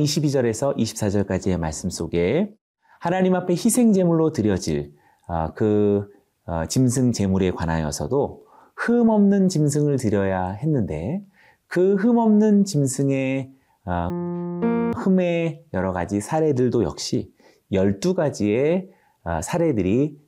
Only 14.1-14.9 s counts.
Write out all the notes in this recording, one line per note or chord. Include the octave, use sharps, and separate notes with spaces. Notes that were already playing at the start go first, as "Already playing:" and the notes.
Already playing: F3
A#3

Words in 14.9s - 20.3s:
흠의 여러 가지 사례들도 역시 12가지의 어, 사례들이